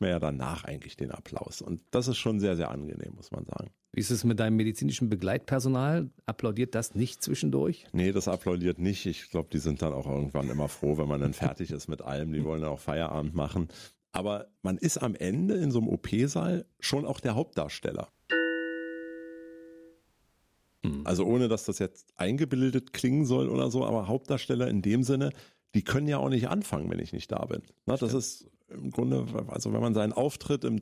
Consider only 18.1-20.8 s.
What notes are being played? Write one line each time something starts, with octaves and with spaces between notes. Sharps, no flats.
E4 B4 F#6 A6 A#6 F7